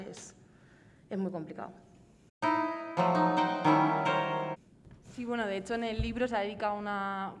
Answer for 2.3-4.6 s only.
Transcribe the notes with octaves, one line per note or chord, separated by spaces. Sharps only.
D#4 E4 D#5
F3 F#3 A3
D#4
D#4 C5 F#5 G5
D#3 F#3 G3 A3 C#4 E4
A#4 C5 C#5